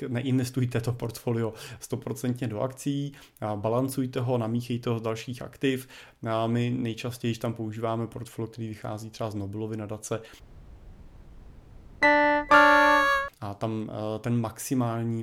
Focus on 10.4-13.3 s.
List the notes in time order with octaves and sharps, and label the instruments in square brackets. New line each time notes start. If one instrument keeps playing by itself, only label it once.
[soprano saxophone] D4 [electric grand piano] B6
[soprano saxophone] D4 [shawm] C#5 [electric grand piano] D6 F6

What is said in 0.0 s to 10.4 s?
neinvestujte to portfolio 100% do akcí, balancujte ho, namíchejte ho z dalších aktiv. A my nejčastěji tam používáme portfolio, který vychází třeba z Nobelovy nadace